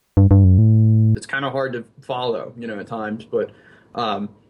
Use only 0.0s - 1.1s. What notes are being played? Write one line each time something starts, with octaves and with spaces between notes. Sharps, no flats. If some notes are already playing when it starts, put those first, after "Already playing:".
G2
G2
F#2
A2